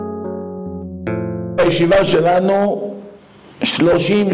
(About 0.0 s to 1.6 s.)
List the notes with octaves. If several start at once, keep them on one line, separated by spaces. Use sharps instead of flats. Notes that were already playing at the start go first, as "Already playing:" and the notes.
Already playing: F#2 A3 G#4
F#3
F2
A2 F3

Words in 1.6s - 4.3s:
הישיבה שלנו, שלושים